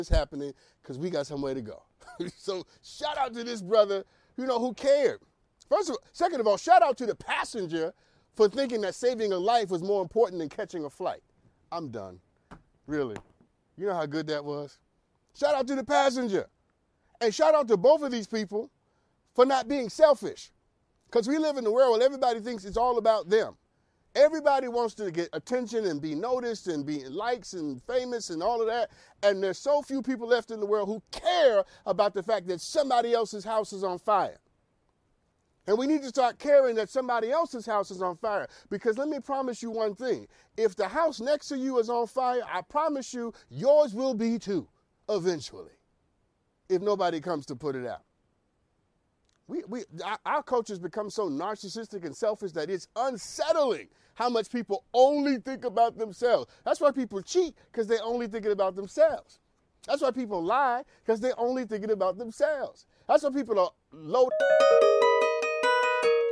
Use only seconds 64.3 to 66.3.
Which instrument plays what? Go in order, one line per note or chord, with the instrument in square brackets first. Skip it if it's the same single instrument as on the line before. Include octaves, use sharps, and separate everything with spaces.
[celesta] D#5
[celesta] C#5 [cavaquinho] F#5
[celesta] D#5
[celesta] C#5 [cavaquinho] D#5
[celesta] A#4
[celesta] G#4 [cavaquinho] D#5
[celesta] A#4 [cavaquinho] B5
[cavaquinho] D#5
D#5
B4
D#5
[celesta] A#4 [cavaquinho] C#5